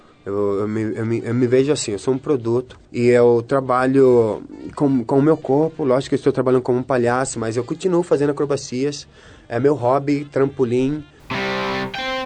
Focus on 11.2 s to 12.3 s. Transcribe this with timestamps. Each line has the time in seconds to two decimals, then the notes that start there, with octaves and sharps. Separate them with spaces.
11.32 C3 G3
11.95 C4 G5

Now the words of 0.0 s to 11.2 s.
Eu, eu, me, eu, me, eu me vejo assim, eu sou um produto e eu trabalho com, com o meu corpo. Lógico que eu estou trabalhando como um palhaço, mas eu continuo fazendo acrobacias. É meu hobby, trampolim,